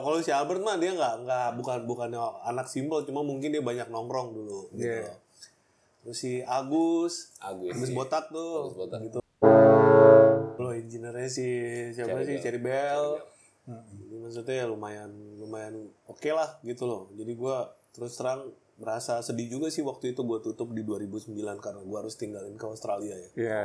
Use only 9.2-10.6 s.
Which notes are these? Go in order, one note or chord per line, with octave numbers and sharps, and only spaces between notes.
A2 C#3